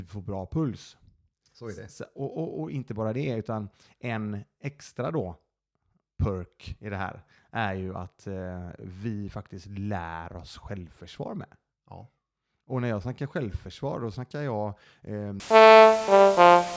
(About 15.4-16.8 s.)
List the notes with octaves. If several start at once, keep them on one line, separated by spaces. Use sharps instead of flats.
A3
G3
F3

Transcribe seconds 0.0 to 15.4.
får bra puls. Så är det. Så, och, och, och inte bara det, utan en extra då perk i det här är ju att eh, vi faktiskt lär oss självförsvar med. Ja. Och när jag snackar självförsvar, då snackar jag, eh,